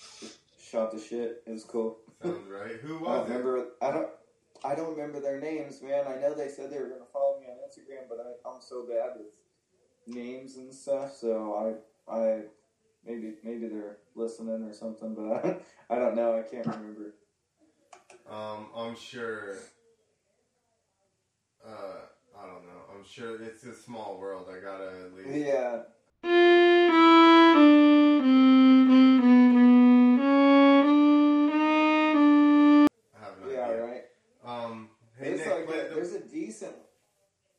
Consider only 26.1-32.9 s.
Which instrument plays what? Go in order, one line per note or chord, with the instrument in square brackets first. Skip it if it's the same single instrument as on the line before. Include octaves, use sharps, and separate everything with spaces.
[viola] F4
E4
D4
C4
C4
B3
B3
C#4
D4
D#4
D4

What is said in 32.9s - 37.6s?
have an yeah, idea. right. Um, hey There's Nick, like a, the- there's a decent.